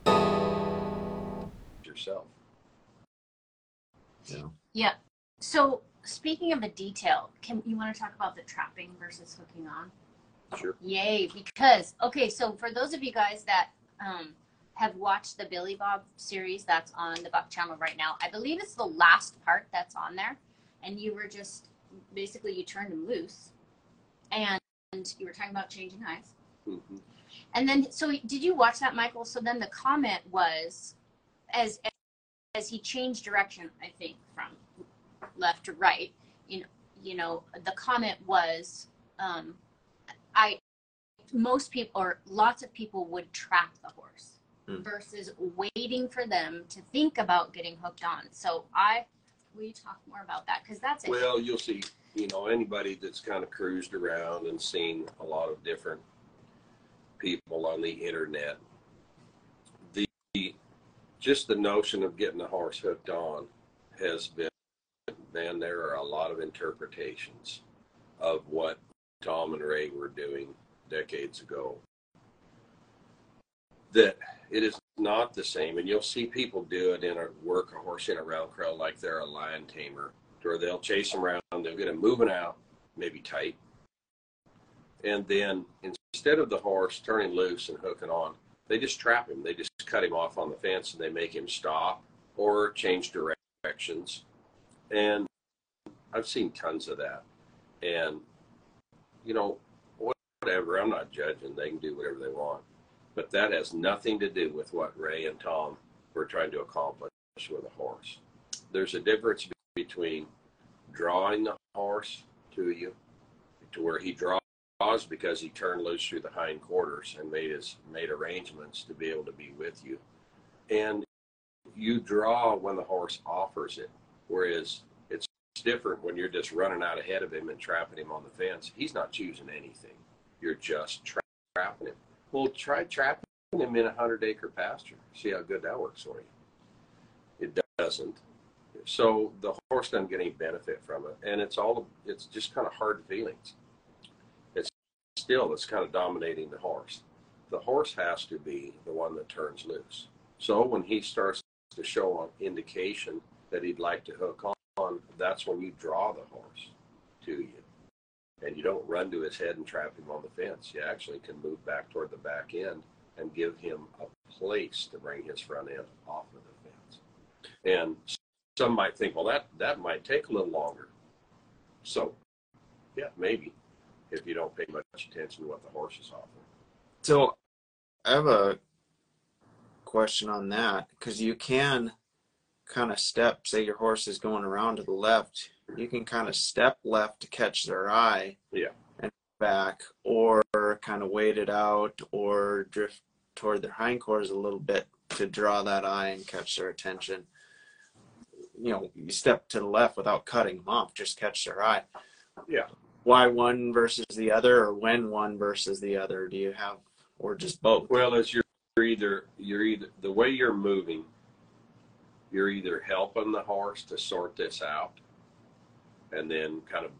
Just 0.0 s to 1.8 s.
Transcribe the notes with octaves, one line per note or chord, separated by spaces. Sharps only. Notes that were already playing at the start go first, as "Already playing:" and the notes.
E2 G2 B2 A4 D#6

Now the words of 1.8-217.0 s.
yourself. Yeah. Yeah. So speaking of the detail, can you want to talk about the trapping versus hooking on? Sure. Yay! Because okay, so for those of you guys that um, have watched the Billy Bob series that's on the Buck Channel right now, I believe it's the last part that's on there, and you were just basically you turned him loose, and you were talking about changing eyes, Mhm. and then so did you watch that, Michael? So then the comment was, as as he changed direction, I think from left to right, you know, you know, the comment was, um, I, most people or lots of people would trap the horse Hmm. versus waiting for them to think about getting hooked on. So I, we talk more about that because that's it. Well, you'll see, you know, anybody that's kind of cruised around and seen a lot of different people on the internet, the just the notion of getting a horse hooked on has been, man, there are a lot of interpretations of what Tom and Ray were doing decades ago. That it is not the same, and you'll see people do it in a work a horse in a round corral like they're a lion tamer, or they'll chase them around, they'll get him moving out, maybe tight, and then instead of the horse turning loose and hooking on, they just trap him. They just cut him off on the fence and they make him stop or change directions. And I've seen tons of that. And, you know, whatever, I'm not judging. They can do whatever they want. But that has nothing to do with what Ray and Tom were trying to accomplish with a horse. There's a difference between drawing the horse to you to where he draws because he turned loose through the hind quarters and made his made arrangements to be able to be with you. And you draw when the horse offers it. Whereas different when you're just running out ahead of him and trapping him on the fence. He's not choosing anything. You're just tra- trapping him. Well, try trapping him in a hundred acre pasture. See how good that works for you. It doesn't. So the horse doesn't get any benefit from it, and it's all it's just kind of hard feelings. It's still it's kind of dominating the horse. The horse has to be the one that turns loose. So when he starts to show an indication that he'd like to hook on, that's when you draw the horse to you. And you don't run to his head and trap him on the fence. You actually can move back toward the back end and give him a place to bring his front end off of the fence. And some might think, well, that, that might take a little longer. So, yeah, maybe if you don't pay much attention to what the horse is offering. So I have a question on that because you can kind of step, say your horse is going around to the left, you can kind of step left to catch their eye. Yeah. And back, or kind of wait it out, or drift toward their hindquarters a little bit to draw that eye and catch their attention. You know, you step to the left without cutting them off, just catch their eye. Yeah. Why one versus the other, or when one versus the other? Do you have, or just both? Well, as you're either you're either the way you're moving, you're either helping the horse to sort this out, and then kind of